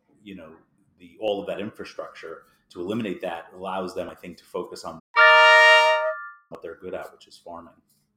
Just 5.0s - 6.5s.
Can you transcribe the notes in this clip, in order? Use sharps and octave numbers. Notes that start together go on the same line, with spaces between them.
A#4 D#5 A#5 D6 F6 A6